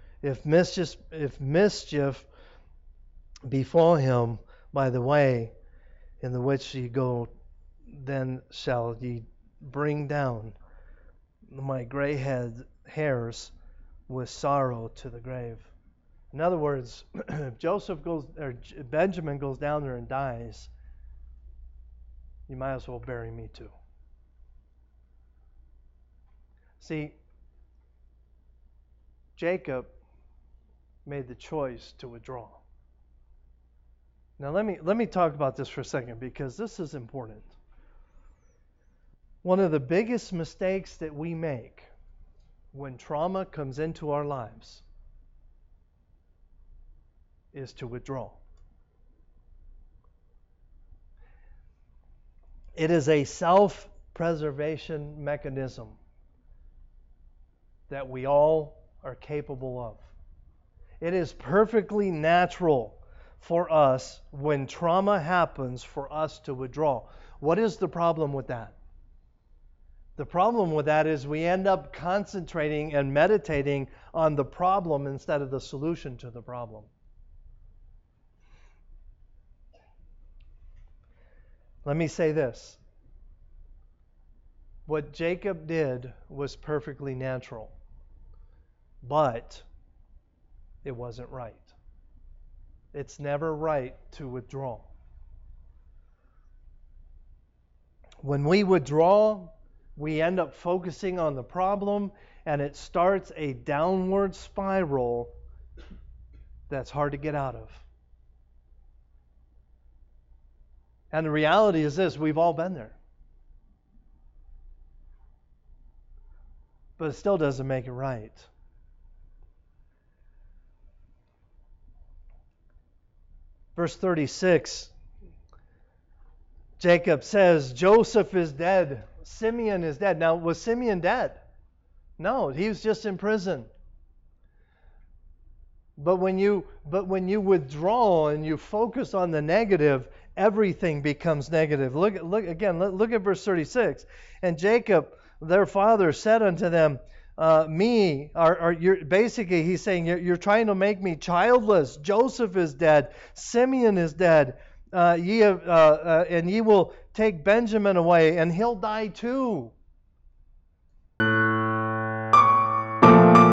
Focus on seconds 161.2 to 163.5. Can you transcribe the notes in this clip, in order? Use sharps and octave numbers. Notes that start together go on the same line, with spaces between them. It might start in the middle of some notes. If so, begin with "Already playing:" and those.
Already playing: A2 F#6
D6
C#6
A#2 F3 A3 D6
D6